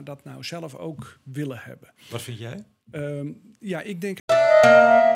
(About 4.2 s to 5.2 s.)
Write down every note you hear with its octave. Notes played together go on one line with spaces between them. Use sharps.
D4 E5
D#5
A#3
E5